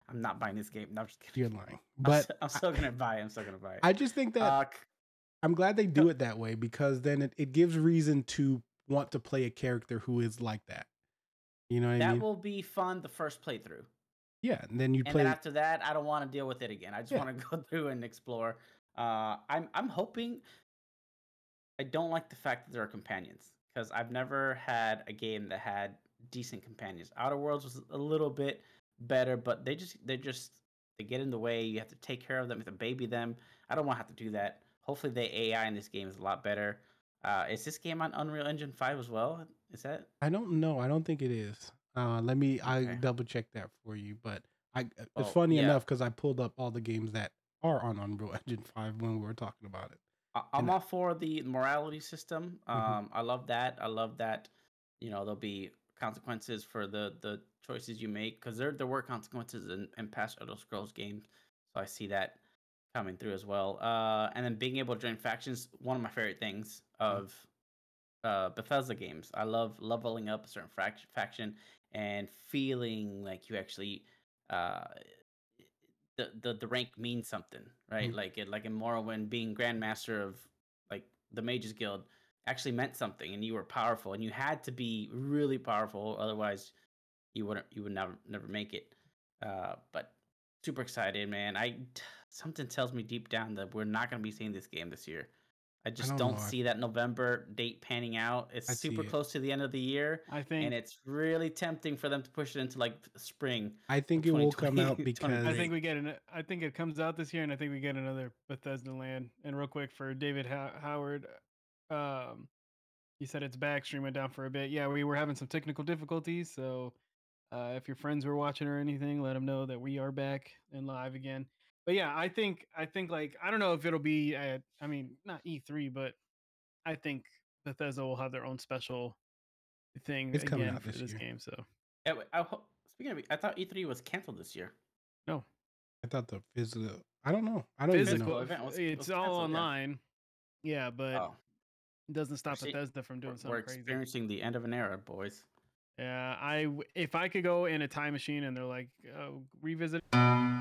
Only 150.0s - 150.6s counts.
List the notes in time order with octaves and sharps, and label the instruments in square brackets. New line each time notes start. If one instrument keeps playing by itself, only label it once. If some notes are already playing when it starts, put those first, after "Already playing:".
[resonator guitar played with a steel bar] B2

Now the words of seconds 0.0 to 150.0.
i'm not buying this game no, i'm just kidding You're lying, I'm but I'm, still gonna buy it i'm still gonna buy it I just think that uh, I'm glad they do it that way because then it, it gives reason to want to play a character who is like that. You know what I that mean? will be fun the first playthrough yeah, and then you and play. then after that i don't want to deal with it again i just Yeah. want to go through and explore uh i'm i'm hoping i don't like the fact that there are companions because i've never had a game that had decent companions outer worlds was a little bit better but they just they're just they get in the way you have to take care of them you have to baby them i don't want to have to do that hopefully the ai in this game is a lot better uh is this game on unreal engine 5 as well is that I don't know. I don't think it is. Uh, let me. I Okay. double check that for you. But I. It's Oh, funny yeah. enough because I pulled up all the games that are on Unreal Engine Five when we were talking about it. I- I'm And- all for the morality system. Mhm. Um, I love that. I love that. You know, there'll be consequences for the the choices you make because there there were consequences in, in past Elder Scrolls games. So I see that coming through as well. Uh, and then being able to join factions, one of my favorite things of uh, Bethesda games. I love leveling up a certain frac- faction and feeling like you actually uh, the, the the rank means something, right? Mhm. Like it, like in Morrowind, being Grandmaster of like the Mages Guild actually meant something, and you were powerful, and you had to be really powerful, otherwise you wouldn't you would never never make it. Uh, but super excited, man. I something tells me deep down that we're not going to be seeing this game this year. I just don't don't, see that November date panning out. It's I see super it. close to the end of the year, I think and it's really tempting for them to push it into like spring. I think it will come out 2020 because I think we get an. I think it comes out this year, and I think we get another Bethesda land. And real quick for David How- Howard, um, he said it's back. Stream went down for a bit. Yeah, we were having some technical difficulties. So, uh, if your friends were watching or anything, let them know that we are back and live again. But yeah, I think I think like I don't know if it'll be at. I mean, not E3, but I think Bethesda will have their own special thing It's coming again out for this this year. game. So Yeah, wait, I, ho- speaking of, I thought E3 was canceled this year. no, I thought the physical. I don't know. I don't even physical. know. event was- it's was all canceled, yeah. online. Yeah, but Oh, it doesn't stop Bethesda from doing we're, we're something crazy. experiencing the end of an era, boys. Yeah, I if I could go in a time machine and they're like uh, revisit